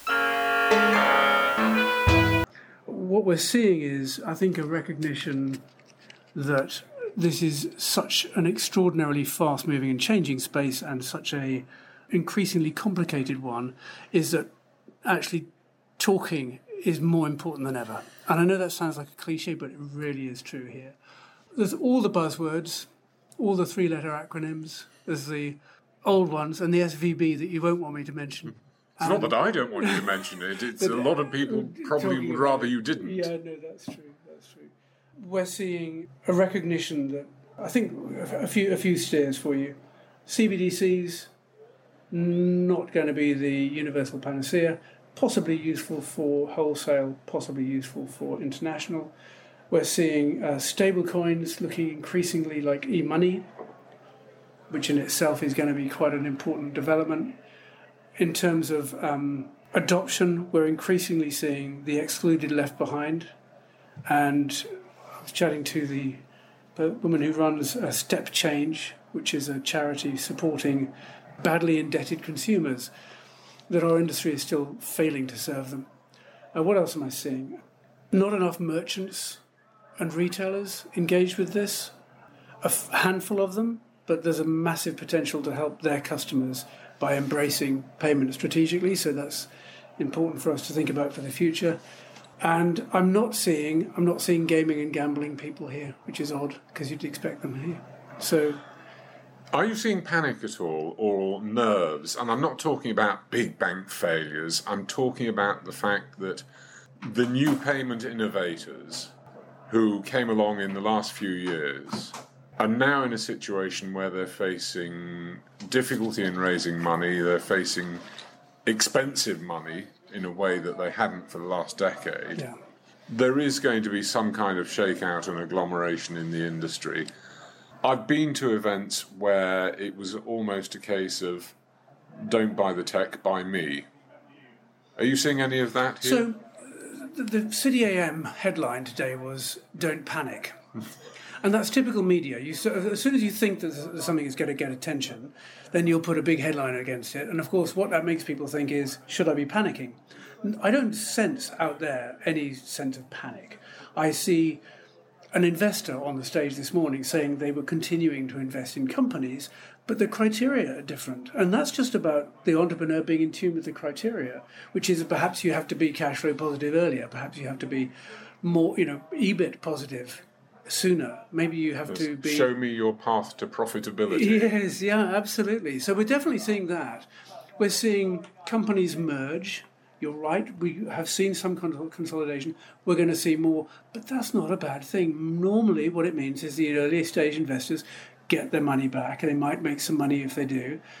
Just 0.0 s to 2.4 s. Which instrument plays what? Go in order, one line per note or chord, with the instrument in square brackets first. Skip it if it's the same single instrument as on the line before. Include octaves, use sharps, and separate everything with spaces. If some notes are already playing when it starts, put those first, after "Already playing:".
[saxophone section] C#3 A#3 [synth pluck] E6
[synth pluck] G#3 A4 B6
[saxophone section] E2 G#2 C#3 [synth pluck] D6 A6 C7
[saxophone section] A2 D3 F3 [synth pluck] A3
[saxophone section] B4
[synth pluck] E2 G#2 E4